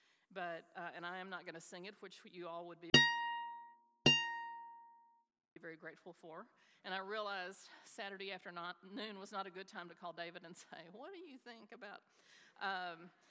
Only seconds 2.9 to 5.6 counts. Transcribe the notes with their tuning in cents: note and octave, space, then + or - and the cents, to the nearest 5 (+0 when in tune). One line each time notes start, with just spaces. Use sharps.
A#5 +15
A#5 +0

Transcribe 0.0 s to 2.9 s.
But, uh, and I am not going to sing it, which you all would be